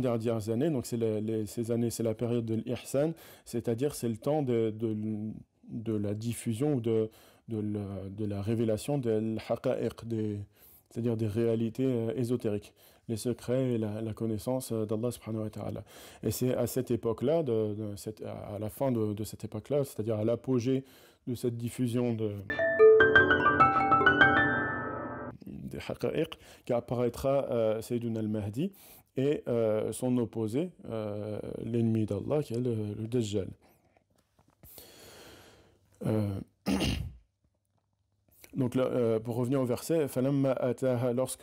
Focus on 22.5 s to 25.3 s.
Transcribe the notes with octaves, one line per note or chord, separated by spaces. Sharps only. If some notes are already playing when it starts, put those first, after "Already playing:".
Already playing: A6
E5
A4
F#4 G6
F#4 G6
F#6
B5
D6
G5 E6
G5 E6
E6
G4
F#6
G5 G6
A6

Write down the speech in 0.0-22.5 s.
dernières années, donc c'est ces années, c'est la période de l'ihsan, c'est-à-dire c'est le temps de la diffusion ou de, de, la, de la révélation des c'est-à-dire des réalités euh, ésotériques, les secrets et la, connaissance euh, d'Allah subhanahu wa ta'ala. Et c'est à cette époque-là, de, de à la fin de, de cette époque-là, c'est-à-dire à, l'apogée de cette diffusion de,